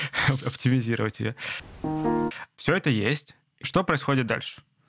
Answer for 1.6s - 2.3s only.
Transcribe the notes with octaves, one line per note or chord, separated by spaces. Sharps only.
D#3
A#3 F4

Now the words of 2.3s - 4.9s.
Все это есть. Что происходит дальше?